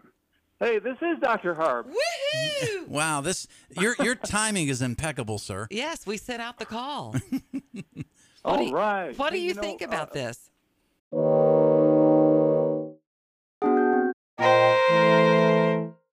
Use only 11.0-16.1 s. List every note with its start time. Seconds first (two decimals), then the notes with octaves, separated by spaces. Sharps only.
11.15 D#3 A#3 D#4 G4 B4 C#5
13.62 B3 D4 F#4 G#4 F#5
13.75 F#4 G6
13.93 C4
14.39 A#2 A#4 C5 D#5 G5
14.90 E3 A3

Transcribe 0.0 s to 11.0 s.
Hey, this is Dr. Harb. Woohoo! Wow, this your your timing is impeccable, sir. yes, we sent out the call. All do you- right. What do Hey, you, know, think about uh, this?